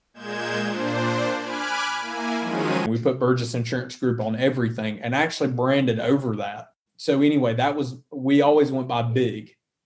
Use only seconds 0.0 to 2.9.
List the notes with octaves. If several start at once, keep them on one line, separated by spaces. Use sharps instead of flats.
A#2 G#3 G6 G#6 E7
A#2 D4 C5
G#5 B5 D6 F6 F#6 G#6
A#3 E4 G#5
D#3 F3 F#3 G#3 C#4 D#7